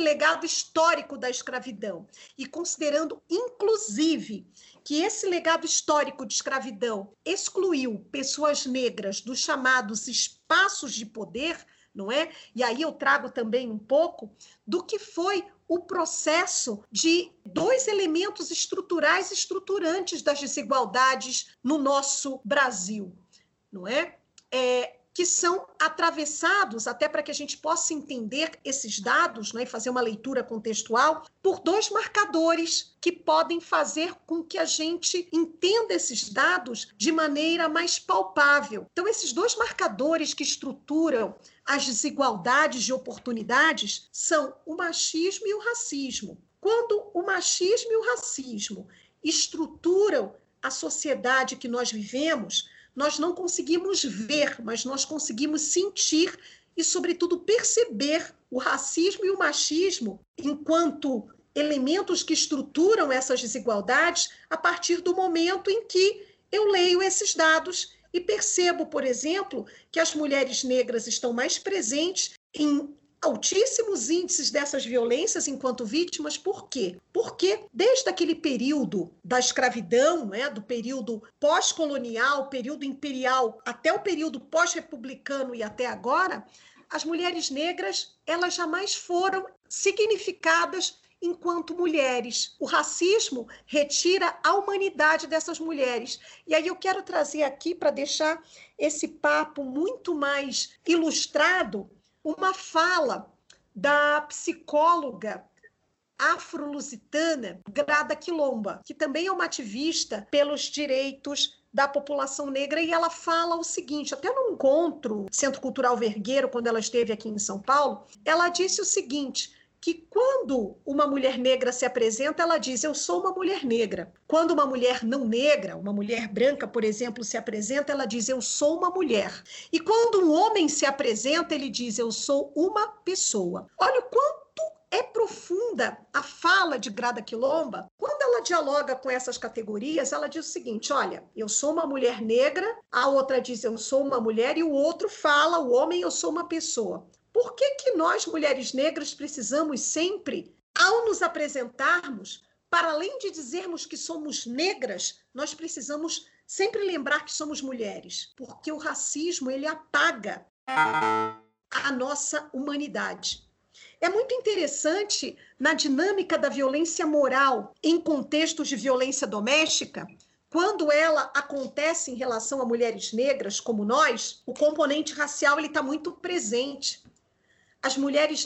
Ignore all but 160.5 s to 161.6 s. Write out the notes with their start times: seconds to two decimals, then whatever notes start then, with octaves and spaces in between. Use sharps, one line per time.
160.68 C4
160.76 D#3
160.84 A2
160.93 D#3
161.01 A2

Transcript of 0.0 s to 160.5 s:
legado histórico da escravidão e considerando, inclusive, que esse legado histórico de escravidão excluiu pessoas negras dos chamados espaços de poder, não é? E aí eu trago também um pouco do que foi o processo de dois elementos estruturais estruturantes das desigualdades no nosso Brasil, não é? é que são atravessados, até para que a gente possa entender esses dados né, e fazer uma leitura contextual, por dois marcadores que podem fazer com que a gente entenda esses dados de maneira mais palpável. Então, esses dois marcadores que estruturam as desigualdades de oportunidades são o machismo e o racismo. Quando o machismo e o racismo estruturam a sociedade que nós vivemos, nós não conseguimos ver, mas nós conseguimos sentir e, sobretudo, perceber o racismo e o machismo enquanto elementos que estruturam essas desigualdades a partir do momento em que eu leio esses dados e percebo, por exemplo, que as mulheres negras estão mais presentes em altíssimos índices dessas violências enquanto vítimas, por quê? Porque desde aquele período da escravidão, né, do período pós-colonial, período imperial, até o período pós-republicano e até agora, as mulheres negras, elas jamais foram significadas enquanto mulheres. O racismo retira a humanidade dessas mulheres. E aí eu quero trazer aqui para deixar esse papo muito mais ilustrado uma fala da psicóloga afro-lusitana Grada Quilomba, que também é uma ativista pelos direitos da população negra e ela fala o seguinte, até no encontro Centro Cultural Vergueiro, quando ela esteve aqui em São Paulo, ela disse o seguinte, que quando uma mulher negra se apresenta, ela diz: Eu sou uma mulher negra. Quando uma mulher não negra, uma mulher branca, por exemplo, se apresenta, ela diz: Eu sou uma mulher. E quando um homem se apresenta, ele diz: Eu sou uma pessoa. Olha o quanto é profunda a fala de Grada Quilomba. Quando ela dialoga com essas categorias, ela diz o seguinte: olha, eu sou uma mulher negra, a outra diz eu sou uma mulher, e o outro fala, o homem, eu sou uma pessoa. Por que, que nós, mulheres negras, precisamos sempre, ao nos apresentarmos, para além de dizermos que somos negras, nós precisamos sempre lembrar que somos mulheres, porque o racismo ele apaga